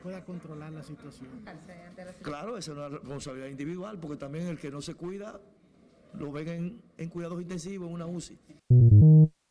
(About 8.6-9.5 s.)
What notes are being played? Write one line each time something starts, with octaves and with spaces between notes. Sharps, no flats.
B2
A#2
G#2
D#3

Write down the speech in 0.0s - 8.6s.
pueda controlar la situación. Claro, esa es una responsabilidad individual, porque también el que no se cuida lo ven en, cuidados intensivos, en una UCI.